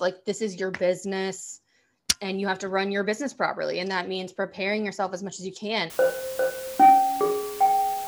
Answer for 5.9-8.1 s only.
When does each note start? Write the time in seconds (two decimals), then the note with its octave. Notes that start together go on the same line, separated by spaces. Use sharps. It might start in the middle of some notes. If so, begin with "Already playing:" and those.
5.99 C5
6.39 C5
6.79 C#4
7.21 G#4
7.61 G5